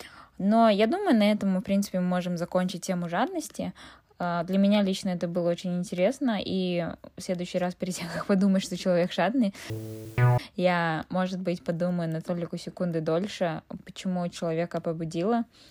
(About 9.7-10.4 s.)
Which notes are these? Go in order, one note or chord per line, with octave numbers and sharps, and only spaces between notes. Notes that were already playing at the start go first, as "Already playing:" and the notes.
Already playing: A2
B2